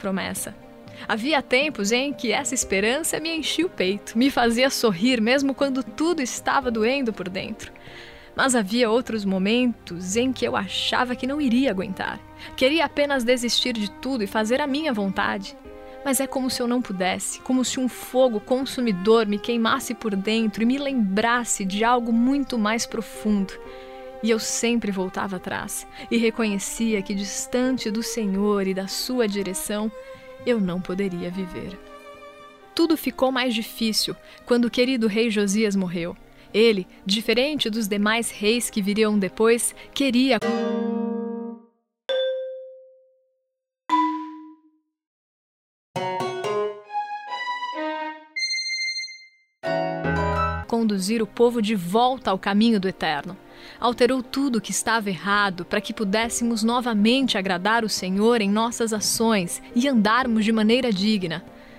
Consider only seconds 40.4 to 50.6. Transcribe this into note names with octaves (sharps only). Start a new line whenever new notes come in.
G#3 A#3 G4
C5
D#4 B5
F#3
F#4
G#3
G#5
B5
D#4
C7
E3 C#4 F#4 C#5 E5 A#5
E2 C#3 E7
D5 D#5 G5 B5
E6 F6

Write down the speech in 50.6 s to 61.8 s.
conduzir o povo de volta ao caminho do eterno. Alterou tudo o que estava errado para que pudéssemos novamente agradar o Senhor em nossas ações e andarmos de maneira digna.